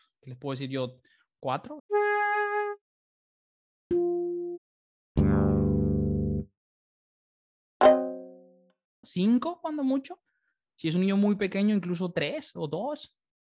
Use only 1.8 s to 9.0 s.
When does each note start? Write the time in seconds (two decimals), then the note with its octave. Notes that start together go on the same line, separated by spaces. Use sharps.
1.90 G#4
3.91 F4
5.17 D2 G2
7.81 F#3 C4 D#5